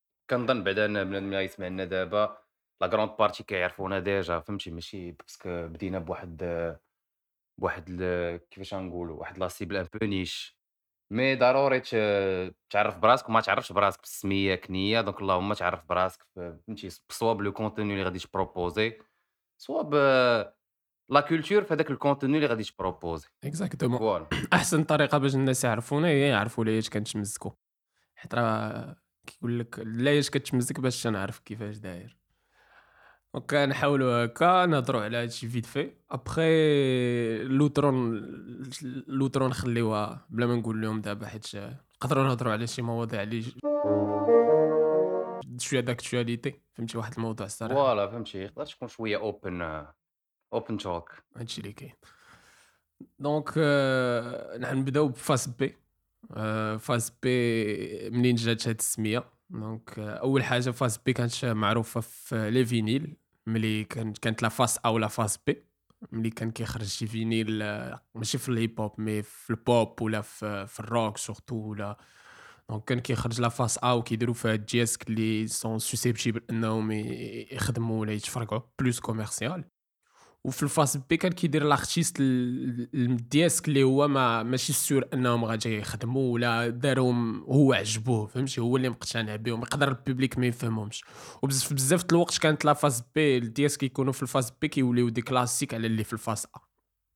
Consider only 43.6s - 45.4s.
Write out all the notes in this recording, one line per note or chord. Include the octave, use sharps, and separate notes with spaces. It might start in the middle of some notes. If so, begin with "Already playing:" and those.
D4
G#2
D4
A#3
D#3
D#3
F#3
A#3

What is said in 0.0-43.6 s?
كنظن بعدا أن بنادم اللي يسمعنا دابا la grande partie كيعرفونا déjà فهمتي ماشي parce que بدينا بواحد بواحد كيفاش غنقولوا واحد la cible un peu niche. mais ضروري تعرف براسك وما تعرفش براسك بالسمية كنية donc اللهم تعرف براسك فهمتي بصواب le contenu اللي غادي ت proposer. صواب la culture في هذاك ال contenu اللي غادي ت proposer exactement أحسن طريقة باش الناس يعرفونا هي يعرفوا ليش كنتمزكو حيت راه كيقول لك لاش كتمزك باش تنعرف كيفاش داير. donc نحاولوا هكا نهضروا على هادشي vite fait après لوترون لوترون نخليوها بلا ما نقول لهم دابا حيت نقدروا نهضروا على شي مواضيع اللي